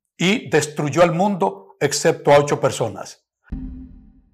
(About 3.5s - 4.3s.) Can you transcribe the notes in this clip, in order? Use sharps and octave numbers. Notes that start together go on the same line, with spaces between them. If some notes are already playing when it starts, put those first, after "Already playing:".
C4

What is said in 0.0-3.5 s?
y destruyó al mundo excepto a ocho personas.